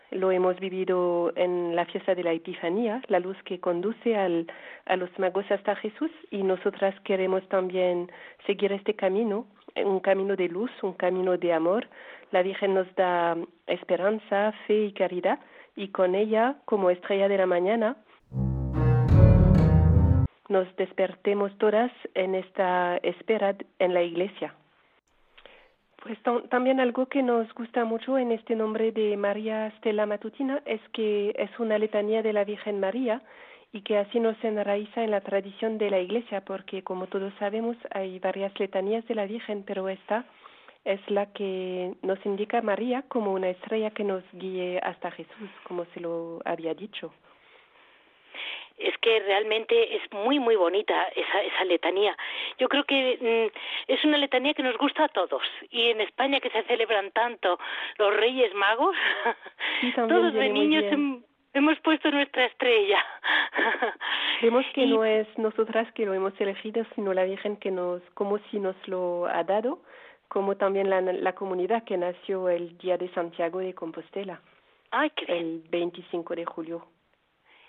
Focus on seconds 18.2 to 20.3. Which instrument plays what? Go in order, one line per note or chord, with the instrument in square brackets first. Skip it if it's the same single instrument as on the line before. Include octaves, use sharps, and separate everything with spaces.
[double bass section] C2
B1 D#3
[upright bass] F#1 E2 [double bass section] A2 D3 F#3
[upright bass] A1 E2 [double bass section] D#3
[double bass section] G2 C3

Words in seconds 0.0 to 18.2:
lo hemos vivido en la fiesta de la Epifanía, la luz que conduce al, a los magos hasta Jesús y nosotras queremos también seguir este camino, un camino de luz, un camino de amor. La Virgen nos da esperanza, fe y caridad y con ella, como estrella de la mañana,